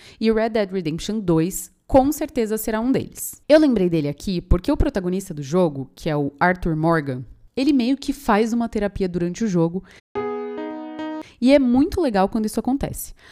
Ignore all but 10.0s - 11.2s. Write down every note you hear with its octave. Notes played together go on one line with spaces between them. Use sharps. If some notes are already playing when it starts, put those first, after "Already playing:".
B3 G#4
D#4
D#4